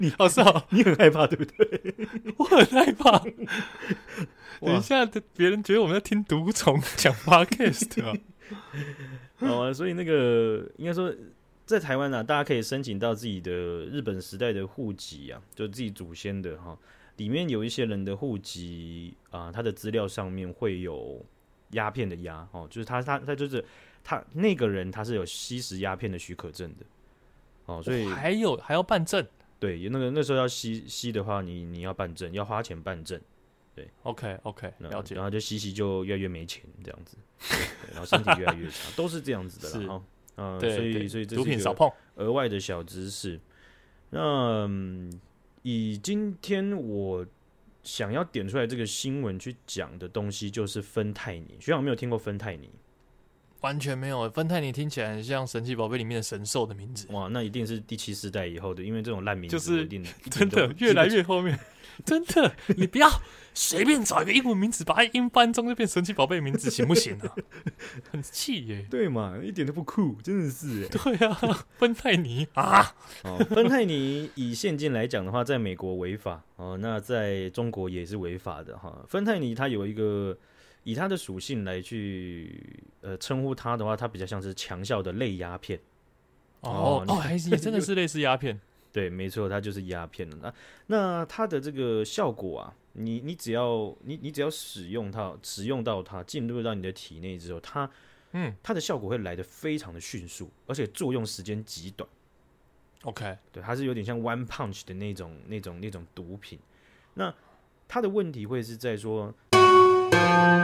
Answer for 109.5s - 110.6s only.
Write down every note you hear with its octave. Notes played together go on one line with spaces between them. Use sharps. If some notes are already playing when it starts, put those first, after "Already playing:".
F#4
F3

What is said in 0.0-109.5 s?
你好是好，你很害怕对不对？我很害怕，等一下 别人觉得我们在听毒虫讲 podcast 啊。好啊，所以那个应该说。在台湾呢、啊，大家可以申请到自己的日本时代的户籍啊，就自己祖先的哈，里面有一些人的户籍啊，他的资料上面会有鸦片的鸦哦，就是他他他就是他那个人他是有吸食鸦片的许可证的哦，所以还有还要办证，对，那个那时候要吸吸的话，你你要办证，要花钱办证，对，OK OK，了解，然后就吸吸就越来越没钱这样子，然后身体越来越差， 都是这样子的啦。嗯，对所以所以这是一个额外的小知识。那、嗯、以今天我想要点出来这个新闻去讲的东西，就是芬太尼。学长有没有听过芬太尼？完全没有。芬太尼听起来很像神奇宝贝里面的神兽的名字。哇，那一定是第七世代以后的，因为这种烂名字就是一定 真的越来越后面。真的，你不要随便找一个英文名字，把它英翻中就变神奇宝贝名字，行不行啊？很气耶！对嘛，一点都不酷，真的是耶。对啊，芬太尼啊，哦，芬太尼以现今来讲的话，在美国违法哦，那在中国也是违法的哈。芬太尼它有一个以它的属性来去呃称呼它的话，它比较像是强效的类鸦片哦哦，还是也真的是类似鸦片。对，没错，它就是鸦片了。那那它的这个效果啊，你你只要你你只要使用它，使用到它进入到你的体内之后，它嗯，它的效果会来得非常的迅速，而且作用时间极短。OK，对，它是有点像 One Punch 的那种那种那种毒品。那它的问题会是在说